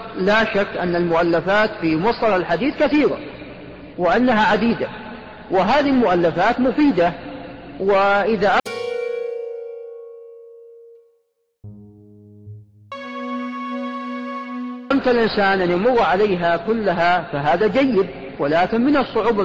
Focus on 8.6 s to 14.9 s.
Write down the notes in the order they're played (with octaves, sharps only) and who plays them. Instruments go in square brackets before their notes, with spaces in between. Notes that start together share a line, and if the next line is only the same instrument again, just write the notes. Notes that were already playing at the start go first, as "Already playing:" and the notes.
[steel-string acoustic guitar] A#4 B4 C#5 F#5 G5
[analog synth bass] G#2
[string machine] B3 [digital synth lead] C#5